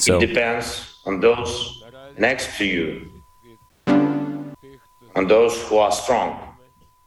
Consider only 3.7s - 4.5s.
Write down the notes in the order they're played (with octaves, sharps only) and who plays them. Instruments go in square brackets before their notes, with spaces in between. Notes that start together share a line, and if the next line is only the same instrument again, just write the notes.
[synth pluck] D3 G3 B3 C#4 D4 F4